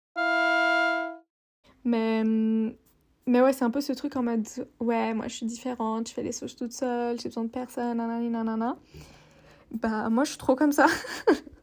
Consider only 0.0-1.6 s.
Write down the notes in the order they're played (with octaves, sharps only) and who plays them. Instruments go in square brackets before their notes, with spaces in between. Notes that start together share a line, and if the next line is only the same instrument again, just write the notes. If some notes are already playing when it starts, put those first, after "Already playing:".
[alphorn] E4 [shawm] F5